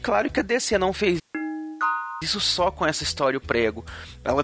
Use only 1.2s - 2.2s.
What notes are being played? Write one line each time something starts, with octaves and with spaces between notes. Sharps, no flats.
D#4
A#5 C6 D#6 F#6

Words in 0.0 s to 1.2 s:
claro que a DC não fez